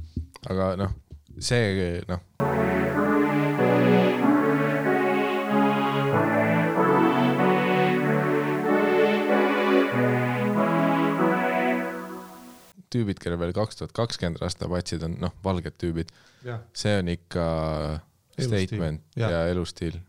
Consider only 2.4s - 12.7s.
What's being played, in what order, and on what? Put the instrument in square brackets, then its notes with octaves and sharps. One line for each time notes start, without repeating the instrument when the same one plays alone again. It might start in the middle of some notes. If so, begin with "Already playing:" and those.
Already playing: [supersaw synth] E2 C#3 F#3 A3
D3 G#3 D4
B2 F#3 B3 D4 G#4
D3 A3 C#4
G#3 C#4 F#4
C#3 G#3 C#4 G#4
A2 E3 A3 D4
C#3 F#3 B3 E4 A4
D3 F#3 B3 F#4
D3 F#3 A3
G#3 D4 F#4 A4
G#3 C#4 F#4 B4 D5
B2 G#3 B3
E3 G#3 C#4 E4
F#3 B3 E4